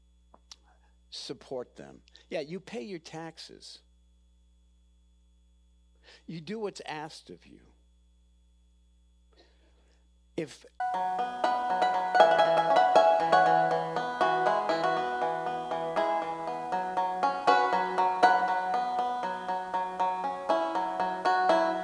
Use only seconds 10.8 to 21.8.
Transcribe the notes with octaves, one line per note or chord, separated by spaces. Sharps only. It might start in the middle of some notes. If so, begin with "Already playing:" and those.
Already playing: F#5 B5
F#3
B3
B3 F#5 B5
F#3
F#5 B5
F#3
F#5
E3 E5 G#5
F#5
E5 G#5
E3
E5 G#5
C#4
F#5 B5
C#4 E5 G#5
E3
C#5 F#5
E3
E3
B3
E3 F#4
G#3 E4
E3 E4
F#4
B3
E3
B3
E3
G#3 E4 G#4
E3
B3
F#3
F#3
C#4
C#4 F#4 B4
F#3
F#3
F#3 F#5 B5
F#3
B3
B3
F#3
F#3
F#3
F#3
C#4
C#4 E4
F#3
F#3
F#3 F#4
F#3 E4